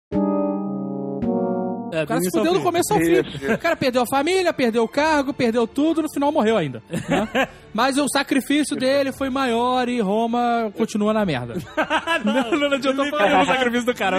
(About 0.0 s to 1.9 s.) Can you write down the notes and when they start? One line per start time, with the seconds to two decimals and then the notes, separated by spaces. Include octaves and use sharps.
0.12 G3 D4 D#4 G#4
0.66 C#3
1.22 F#3 A#3 B3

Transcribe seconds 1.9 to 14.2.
É, o cara se fudeu do fim. começo ao Isso, fim. O cara perdeu a família, perdeu o cargo, perdeu tudo, no final morreu ainda. né? Mas o sacrifício dele foi maior e Roma continua na merda. não, não, não adiantou falar o sacrifício do cara.